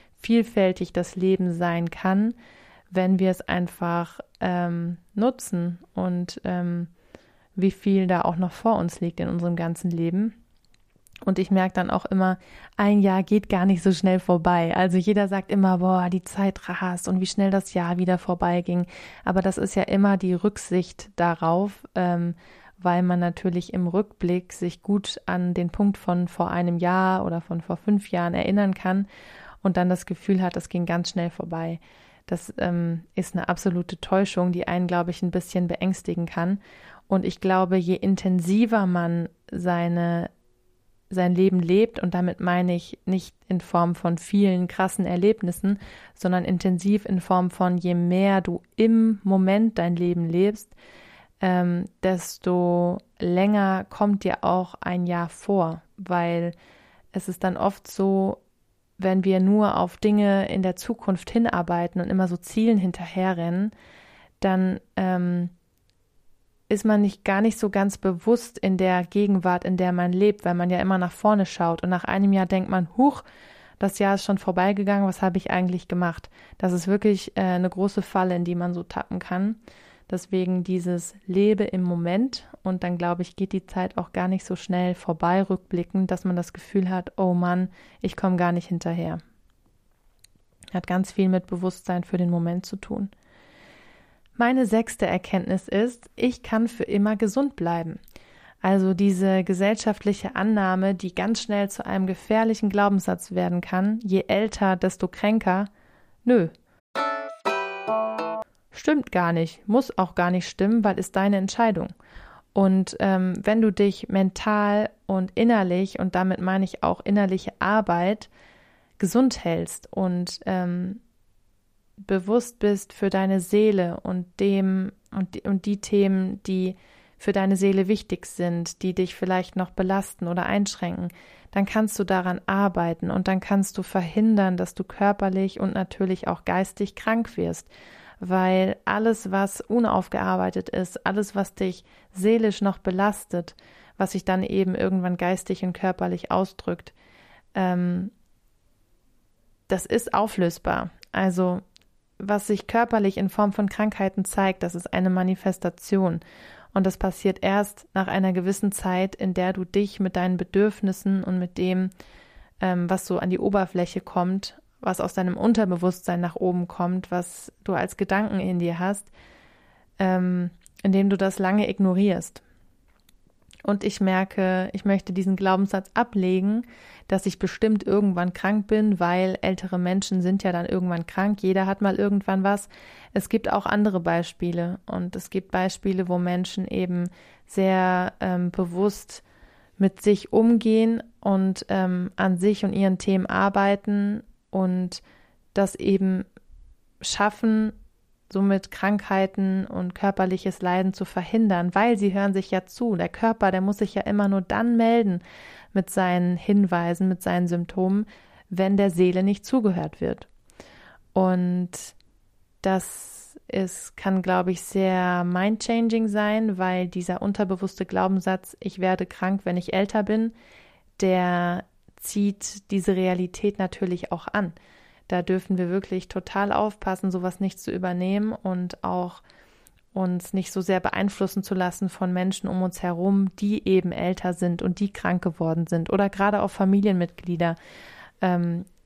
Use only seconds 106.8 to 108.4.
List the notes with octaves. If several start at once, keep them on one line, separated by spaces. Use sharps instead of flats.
C#4 D4 A4 E5
F#3 G4 B4 E5 G5 B5
A3
E3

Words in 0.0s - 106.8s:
vielfältig das Leben sein kann, wenn wir es einfach ähm, nutzen und ähm, wie viel da auch noch vor uns liegt in unserem ganzen Leben. Und ich merke dann auch immer, ein Jahr geht gar nicht so schnell vorbei. Also jeder sagt immer, boah, die Zeit rast und wie schnell das Jahr wieder vorbeiging. Aber das ist ja immer die Rücksicht darauf, ähm, weil man natürlich im Rückblick sich gut an den Punkt von vor einem Jahr oder von vor fünf Jahren erinnern kann und dann das Gefühl hat, das ging ganz schnell vorbei. Das ähm, ist eine absolute Täuschung, die einen, glaube ich, ein bisschen beängstigen kann. Und ich glaube, je intensiver man seine, sein Leben lebt, und damit meine ich nicht in Form von vielen krassen Erlebnissen, sondern intensiv in Form von je mehr du im Moment dein Leben lebst, ähm, desto länger kommt dir auch ein Jahr vor, weil es ist dann oft so, wenn wir nur auf Dinge in der Zukunft hinarbeiten und immer so Zielen hinterherrennen, dann ähm, ist man nicht gar nicht so ganz bewusst in der Gegenwart, in der man lebt, weil man ja immer nach vorne schaut und nach einem Jahr denkt man, huch, das Jahr ist schon vorbeigegangen, was habe ich eigentlich gemacht? Das ist wirklich äh, eine große Falle, in die man so tappen kann. Deswegen dieses Lebe im Moment und dann glaube ich, geht die Zeit auch gar nicht so schnell vorbei rückblickend, dass man das Gefühl hat, oh Mann, ich komme gar nicht hinterher. Hat ganz viel mit Bewusstsein für den Moment zu tun. Meine sechste Erkenntnis ist, ich kann für immer gesund bleiben. Also diese gesellschaftliche Annahme, die ganz schnell zu einem gefährlichen Glaubenssatz werden kann, je älter, desto kränker. Nö,